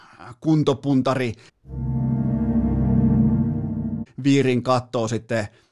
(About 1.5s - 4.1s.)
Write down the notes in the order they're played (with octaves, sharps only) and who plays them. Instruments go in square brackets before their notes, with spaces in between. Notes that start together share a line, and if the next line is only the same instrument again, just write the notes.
[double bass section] G1 C2 D3 D#3 A3 A#3